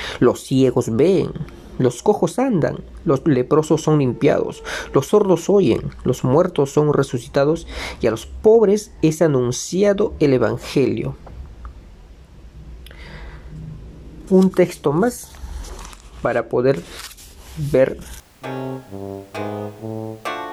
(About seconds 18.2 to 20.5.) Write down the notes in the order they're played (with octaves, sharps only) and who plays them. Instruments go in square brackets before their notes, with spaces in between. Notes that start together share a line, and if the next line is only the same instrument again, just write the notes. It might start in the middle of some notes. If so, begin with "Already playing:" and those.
[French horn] C3 [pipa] D#3 F#3 A3 C#4
[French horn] G2
[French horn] G#2 [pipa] C3 D#3 G#3 B3
[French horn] A2
[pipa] F3 A3 D4 F#4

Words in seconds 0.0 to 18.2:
Los ciegos ven, los cojos andan, los leprosos son limpiados, los sordos oyen, los muertos son resucitados y a los pobres es anunciado el Evangelio. Un texto más para poder ver